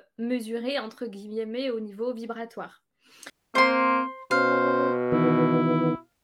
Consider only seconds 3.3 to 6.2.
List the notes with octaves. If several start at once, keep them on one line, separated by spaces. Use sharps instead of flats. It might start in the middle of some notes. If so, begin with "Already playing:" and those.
A#3 C4 C5 C6
B2 C#4 C5 F5
D#3 E3 B3 E4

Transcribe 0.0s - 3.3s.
mesurer, entre guillemets, au niveau vibratoire.